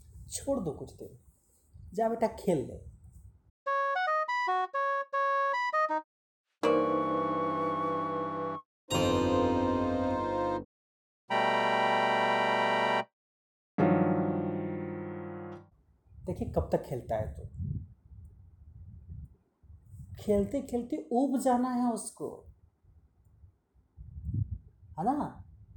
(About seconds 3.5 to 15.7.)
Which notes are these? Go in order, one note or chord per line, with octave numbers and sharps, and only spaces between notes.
C#5
F#5
D#5
B5
F#4
C#5
C#5
B5
D#5
D#4
G2 E3 A#3 D#4 C5 D5 C#6
G1 F2 B3 D#4 F4 C5 A#5
B2 G3 A3 G5 A#5 B5
G2 D#3 F3 F#3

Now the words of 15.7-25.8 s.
देखिए कब तक खेलता है तो। खेलते खेलते ऊब जाना है उसको। है ना?